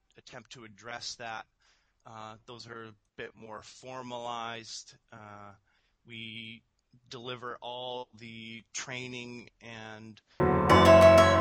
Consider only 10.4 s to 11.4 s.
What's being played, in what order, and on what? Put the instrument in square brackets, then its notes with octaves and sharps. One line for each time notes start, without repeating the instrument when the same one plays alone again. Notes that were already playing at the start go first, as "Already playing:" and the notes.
Already playing: [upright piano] F#1 E2 D3 F#3
[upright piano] F#1 F#2 E3 [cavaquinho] D5
[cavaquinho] C#5 E5
C#5 E5
C#5 E5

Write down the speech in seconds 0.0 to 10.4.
attempt to address that. Uh, those are a bit more formalized. Uh, we deliver all the training and